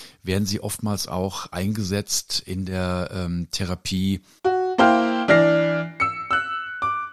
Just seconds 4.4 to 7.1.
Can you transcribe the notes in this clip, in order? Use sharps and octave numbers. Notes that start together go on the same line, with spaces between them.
F#4
A#3 E4 C5 G5 F6
E3 D4 D5 F6 A#6 C7
E6 C#7
E6 F#6
D6